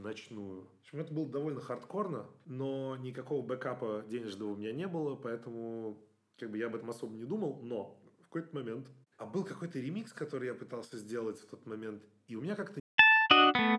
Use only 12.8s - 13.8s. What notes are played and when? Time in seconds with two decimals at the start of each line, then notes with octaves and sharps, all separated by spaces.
12.99 A5
13.31 D4 F#4 D#5
13.55 A3 B3